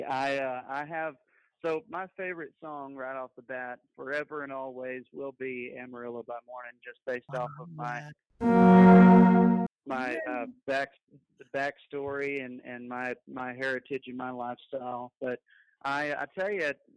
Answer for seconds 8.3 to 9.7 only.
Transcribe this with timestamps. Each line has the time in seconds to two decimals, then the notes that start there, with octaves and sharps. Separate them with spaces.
8.45 F#3 A#3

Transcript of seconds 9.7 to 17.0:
my uh, back the backstory and and my my heritage and my lifestyle. But I I tell you,